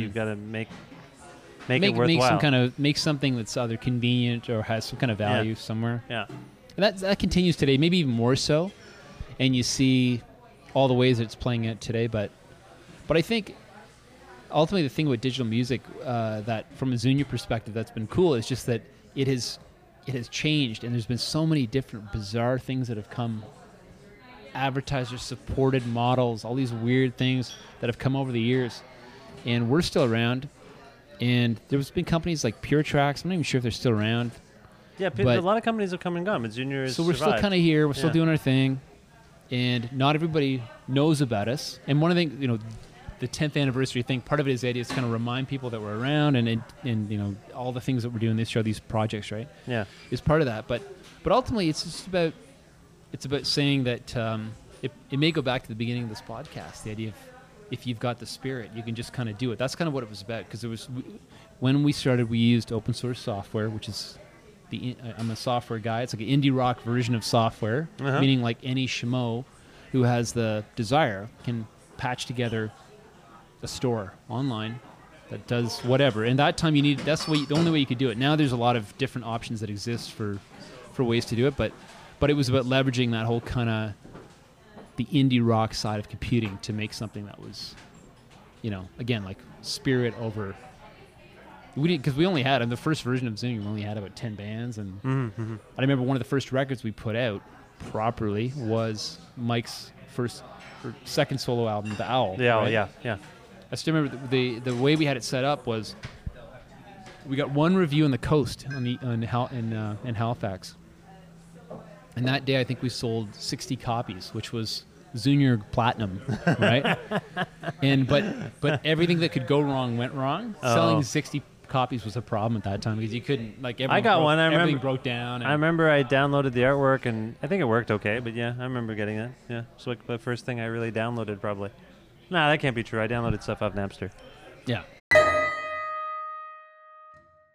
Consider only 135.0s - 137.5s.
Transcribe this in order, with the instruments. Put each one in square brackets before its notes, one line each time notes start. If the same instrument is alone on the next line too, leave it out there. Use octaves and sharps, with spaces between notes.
[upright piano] D#5 B6